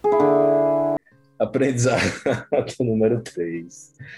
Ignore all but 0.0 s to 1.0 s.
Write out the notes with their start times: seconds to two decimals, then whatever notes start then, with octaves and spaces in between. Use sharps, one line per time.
0.04 G#4
0.12 E4
0.20 D3